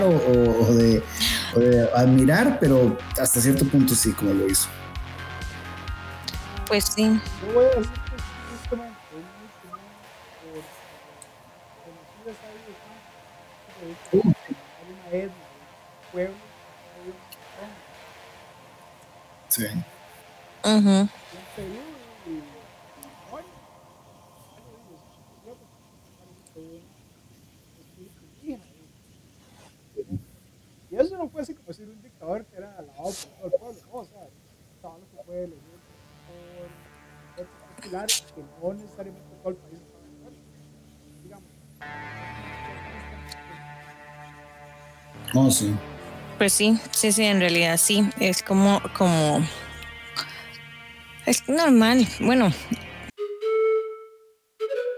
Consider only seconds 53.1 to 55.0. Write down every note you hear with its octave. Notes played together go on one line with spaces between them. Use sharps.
G#4
A4
A4
C#5
B4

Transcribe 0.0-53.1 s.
o de, admirar, pero hasta cierto punto sí, como lo hizo. Pues sí. Yo voy a decir que es justamente hay una etnia, un pueblo, hay un Sí. Ujú. en Perú y, y no hay- hay oídos, yo creo que hay un espíritu indígena ahí. Y eso no fue así como decir un dictador que era alabado por todo el pueblo, no, o sea, estaba lo que fue elegir por voto popular que no necesariamente todo el país estaba acuerdo. Digamos. No, sí. Pues sí, sí, sí, en realidad sí. Es como, como. Es normal. Bueno, o